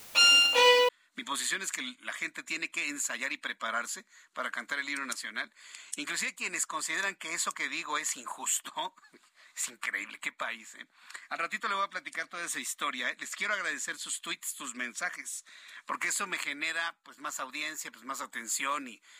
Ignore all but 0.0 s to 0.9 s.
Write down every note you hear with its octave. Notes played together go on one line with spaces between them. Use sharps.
F6
B4